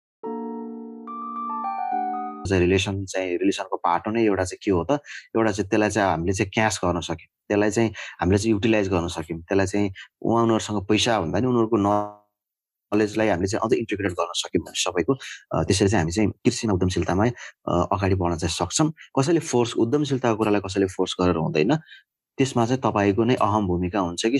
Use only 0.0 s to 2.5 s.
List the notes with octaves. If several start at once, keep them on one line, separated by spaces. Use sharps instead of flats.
A#3 D4 F#4 A4 A#5
D6
D#6
D6
A5
G5
F#5
A3 D4 G4 F#5
D#6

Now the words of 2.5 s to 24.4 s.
चाहिँ रिलेसन चाहिँ रिलेसनको पाटो नै एउटा चाहिँ के हो त? एउटा चाहिँ त्यसलाई चाहिँ हामीले चाहिँ क्यास गर्न सक्यौँ। त्यसलाई चाहिँ हामीले चाहिँ युटिलाइज गर्न सक्यौँ। त्यसलाई चाहिँ उहाँहरूसँग पैसा भन्दा नि उनीहरूको नलेजलाई हामीले चाहिँ अझै इन्टिग्रेट गर्न सक्यौँ भने सबैको त्यसरी चाहिँ हामी चाहिँ कृषिमा उद्यमशीलतामा अगाडि बढ्न चाहिँ सक्छौँ। कसैले फोर्स उद्यमशीलताको कुरालाई कसैले फोर्स गरेर हुँदैन। त्यसमा चाहिँ तपाईँको नै अहम भूमिका हुन्छ कि?